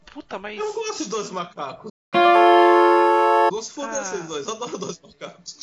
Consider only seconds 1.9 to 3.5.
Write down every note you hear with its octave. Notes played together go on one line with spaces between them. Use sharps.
F4 C#5
D5
A4 C#5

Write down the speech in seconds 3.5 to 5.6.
Vamos foder Ah. vocês dois. Eu adoro dois macacos.